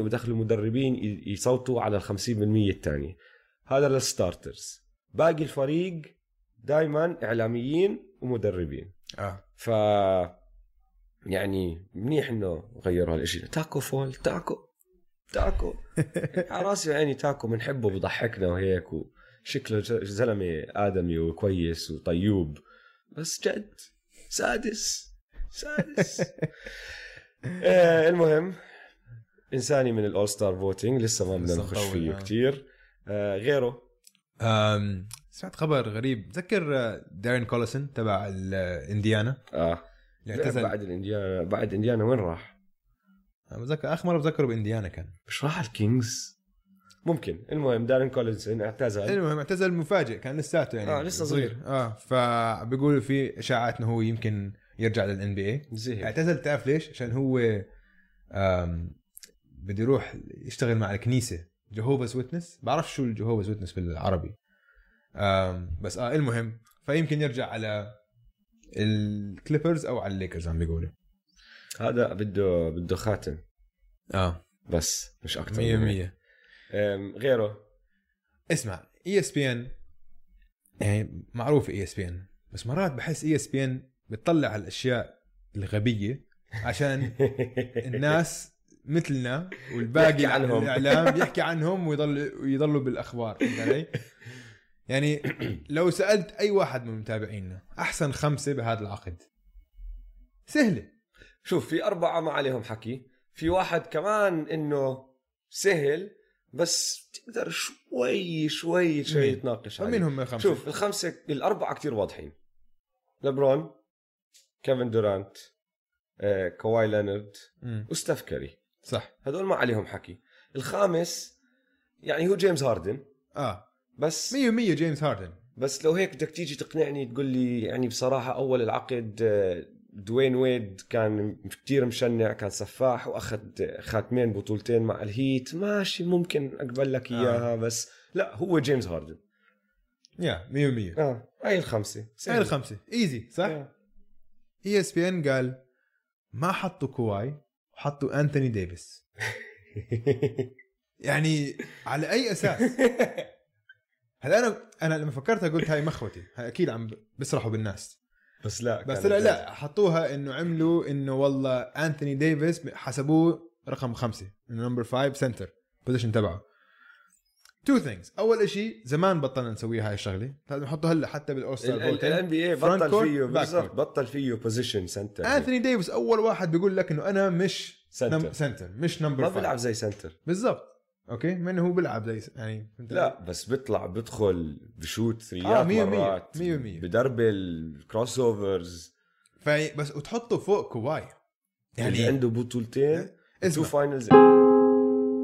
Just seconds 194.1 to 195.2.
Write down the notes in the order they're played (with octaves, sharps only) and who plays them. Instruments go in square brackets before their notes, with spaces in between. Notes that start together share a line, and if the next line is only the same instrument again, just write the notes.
[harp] C4 G#4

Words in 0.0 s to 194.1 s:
وبدخلوا مدربين يصوتوا على ال 50% الثانية هذا لل starters. باقي الفريق دائما إعلاميين ومدربين. آه. ف يعني منيح إنه غيروا هالشيء تاكو فول تاكو تاكو. على راسي وعيني تاكو بنحبه بضحكنا وهيك وشكله زلمة آدمي وكويس وطيوب. بس جد سادس سادس. آه المهم إنساني من ال all star voting لسه ما بدنا نخش فيه. كتير. آه غيره؟ سمعت خبر غريب. تذكر آه، دارين كوليسون تبع ال- آه، آه. اعتزل. بعد الإنديانا بعد إنديانا وين راح؟ بتذكر آخر مرة بتذكره بإنديانا كان. مش راح الكينجز؟ ممكن. المهم دارين كوليسون اعتزل. المهم اعتزل مفاجئ كان لساته يعني. آه، لسه صغير. آه فبيقولوا في إشاعات إنه هو يمكن يرجع لل NBA زهق اعتزل تعرف ليش؟ عشان هو بده يروح يشتغل مع الكنيسة. Jehovah's Witness بعرف شو ال Jehovah's Witness بالعربي. بس آه المهم فيمكن يرجع على الكليبرز أو على الليكرز عم بيقولوا. هذا بده بده خاتم. آه. بس مش أكثر 100% غيره. اسمع ESPN يعني معروف ESPN بس مرات بحس ESPN بتطلع على الأشياء الغبية عشان الناس مثلنا والباقي يحكي عنهم. الإعلام بيحكي عنهم ويضل ويضلوا بالأخبار؟ يعني لو سألت أي واحد من متابعينا أحسن خمسة بهذا العقد سهلة شوف في أربعة ما عليهم حكي في واحد كمان إنه سهل بس تقدر شوي شوي شوي مين؟ تناقش مين عليه هم الخمسة؟ شوف الخمسه الأربعة كتير واضحين لبرون كيفن دورانت آه، كواي لينارد مم. وستيف كاري. صح. هدول ما عليهم حكي. الخامس يعني هو جيمس هاردن. آه. بس 100% جيمس هاردن. بس لو هيك بدك تيجي تقنعني تقول لي يعني بصراحة أول العقد آه، دوين ويد كان كتير مشنع كان سفاح وأخذ خاتمين بطولتين مع الهيت. ماشي ممكن أقبل لك إياها بس لا هو جيمس هاردن. يا 100% آه هاي الخمسة. هاي. الخمسة. Easy صح؟ آه. ESPN قال ما حطوا كواي وحطوا أنتوني ديفيس. يعني على أي أساس؟ هلا أنا أنا لما فكرتها قلت هاي مخوتة هاي أكيد عم بيسرحوا بالناس. بس لا بس لا لا حطوها إنه عملوا إنه والله أنتوني ديفيس حسبوه رقم خمسة إنه number five center position تبعه. Two things أول شيء زمان بطلنا نسوي هاي الشغلة. لازم نحطه هلا حتى بال all star ال NBA بطل فيه بالضبط. بطل فيه position center انثوني ديفيس أول واحد بيقول لك إنه أنا مش center. نم... center مش number ما بيلعب زي center بالضبط. Okay؟ من هو بيلعب زي يعني؟ لا بس بيطلع بدخل بشوت ثريات آه، مية. مرات مية مية. بدربل crossovers في بس وتحطه فوق كواي. يعني عنده بطولتين two Finals